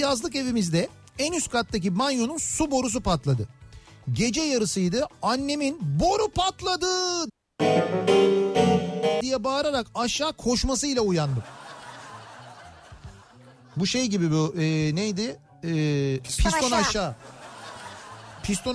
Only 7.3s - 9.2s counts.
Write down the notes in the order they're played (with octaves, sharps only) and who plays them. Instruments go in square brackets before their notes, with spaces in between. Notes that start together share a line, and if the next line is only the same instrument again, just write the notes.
[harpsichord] A2 E3 G#3 B3 [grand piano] D#3
[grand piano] F3
F#3
[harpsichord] D#3 G#3 C#4 F4 G#4 [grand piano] G3
[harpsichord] F2 D3 F#3 A#3 D4
D#3 G#3